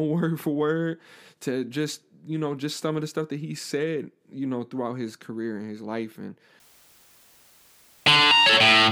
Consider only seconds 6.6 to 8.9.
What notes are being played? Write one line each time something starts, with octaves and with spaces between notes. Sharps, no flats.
D3
A#5
A4 C#5
A2